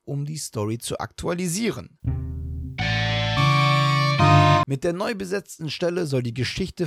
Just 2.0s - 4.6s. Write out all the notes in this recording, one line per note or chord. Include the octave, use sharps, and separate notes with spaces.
D#1 C3
A1 D5 F#5
C#3 E3 C#6 D6
G2 D3 D4 D#4 F4 D#5